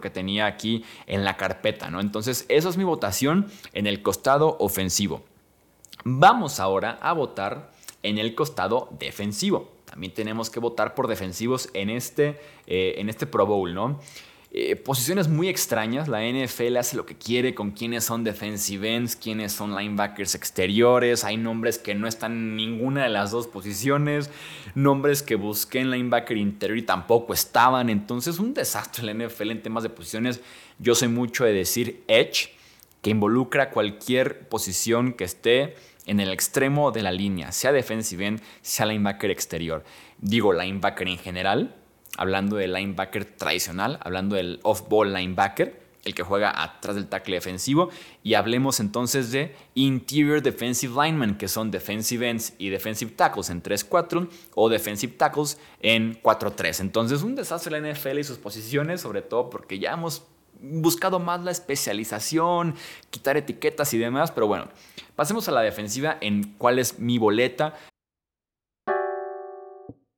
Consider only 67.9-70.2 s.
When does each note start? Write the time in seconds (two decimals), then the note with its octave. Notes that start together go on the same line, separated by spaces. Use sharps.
68.88 F#4 G4 D5 E5 G#5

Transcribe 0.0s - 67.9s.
que tenía aquí en la carpeta, ¿no? Entonces, eso es mi votación en el costado ofensivo. Vamos ahora a votar en el costado defensivo. También tenemos que votar por defensivos en este, eh, en este Pro Bowl, ¿no? Eh, posiciones muy extrañas, la NFL hace lo que quiere con quiénes son defensive ends, quiénes son linebackers exteriores, hay nombres que no están en ninguna de las dos posiciones, nombres que busqué en linebacker interior y tampoco estaban, entonces un desastre la NFL en temas de posiciones, yo soy mucho de decir edge, que involucra cualquier posición que esté en el extremo de la línea, sea defensive end, sea linebacker exterior. Digo linebacker en general, hablando del linebacker tradicional, hablando del off-ball linebacker, el que juega atrás del tackle defensivo. Y hablemos entonces de interior defensive linemen, que son defensive ends y defensive tackles en 3-4 o defensive tackles en 4-3. Entonces, un desastre la NFL y sus posiciones, sobre todo porque ya hemos buscado más la especialización, quitar etiquetas y demás, pero bueno, pasemos a la defensiva en cuál es mi boleta